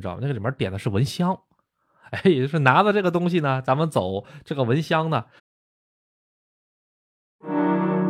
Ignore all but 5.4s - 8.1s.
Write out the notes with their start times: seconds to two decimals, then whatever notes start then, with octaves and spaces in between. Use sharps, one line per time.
7.44 D#3 F#3 D4 E4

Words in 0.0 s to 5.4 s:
你知道吗？那个里面点的是蚊香。哎，也就是拿着这个东西呢，咱们走这个蚊香呢，